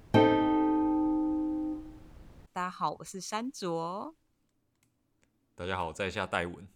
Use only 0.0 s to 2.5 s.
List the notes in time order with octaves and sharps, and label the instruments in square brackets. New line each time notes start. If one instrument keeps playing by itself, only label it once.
[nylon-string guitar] C4 D#4 G4 A4 G5 A5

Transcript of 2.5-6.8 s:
大家好，我是山卓。大家好，在下戴文。